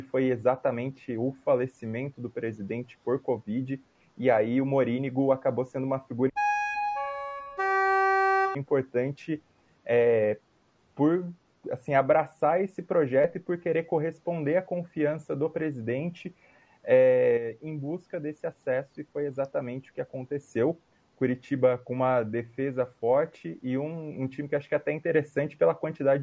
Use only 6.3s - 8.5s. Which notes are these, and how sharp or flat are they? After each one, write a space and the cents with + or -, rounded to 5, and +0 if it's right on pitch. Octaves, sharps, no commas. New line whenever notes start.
G#5 -5
C#5 +20
G4 -25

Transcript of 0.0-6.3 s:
foi exatamente o falecimento do presidente por Covid, e aí o Morínigo acabou sendo uma figura